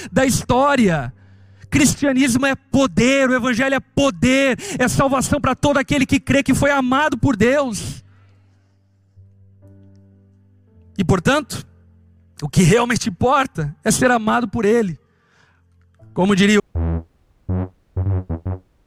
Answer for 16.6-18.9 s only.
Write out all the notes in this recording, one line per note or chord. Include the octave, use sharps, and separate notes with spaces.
E2
F#2
F#2
G2
F#2
E2
F#2